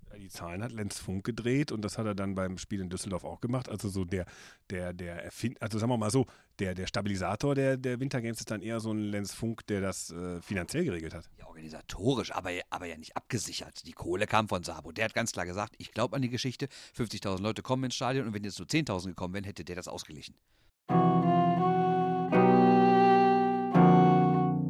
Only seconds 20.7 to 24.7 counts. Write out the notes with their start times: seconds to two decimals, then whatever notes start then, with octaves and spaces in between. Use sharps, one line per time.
20.90 F2 C3 E3 F#4
21.25 F4
21.62 F#4
22.32 B2 F#3 B3 D#4 G4
23.74 F2 D3 F3 A#3 F#4